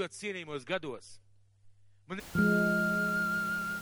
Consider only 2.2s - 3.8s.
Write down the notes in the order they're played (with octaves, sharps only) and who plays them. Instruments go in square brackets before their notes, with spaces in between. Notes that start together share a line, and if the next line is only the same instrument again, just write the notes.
[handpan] F3 G#3 [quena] F6